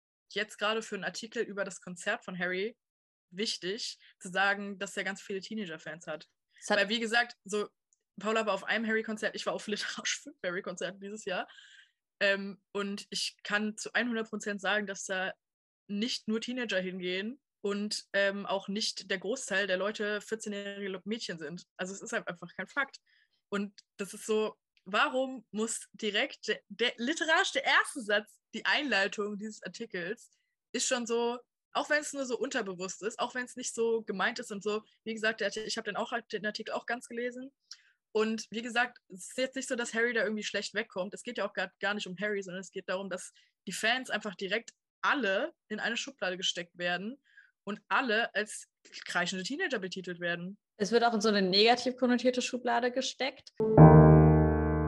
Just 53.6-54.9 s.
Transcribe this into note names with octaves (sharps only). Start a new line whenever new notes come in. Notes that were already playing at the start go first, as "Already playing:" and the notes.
Already playing: A3
D#2